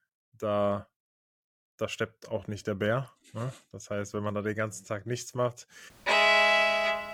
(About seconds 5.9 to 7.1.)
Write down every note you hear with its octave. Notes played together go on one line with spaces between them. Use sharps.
G#3 E5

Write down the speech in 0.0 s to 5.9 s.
da, da steppt auch nicht der Bär. Ne? Das heißt, wenn man da den ganzen Tag nichts macht,